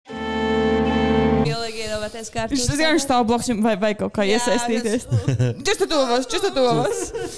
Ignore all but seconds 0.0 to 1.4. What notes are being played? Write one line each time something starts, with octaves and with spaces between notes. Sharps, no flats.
D#2 D#3 A3 C4 A4
A4